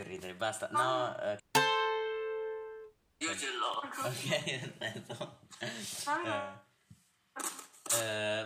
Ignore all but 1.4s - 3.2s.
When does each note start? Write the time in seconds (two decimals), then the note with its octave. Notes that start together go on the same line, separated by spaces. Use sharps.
1.55 A4 C5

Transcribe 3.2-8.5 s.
Io ce l'ho. Ok, perfetto. Ah, Eh,